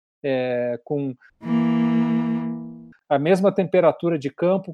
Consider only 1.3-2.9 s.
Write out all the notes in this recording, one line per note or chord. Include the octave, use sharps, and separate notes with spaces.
E3 A#3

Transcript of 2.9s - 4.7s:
a mesma temperatura de campo.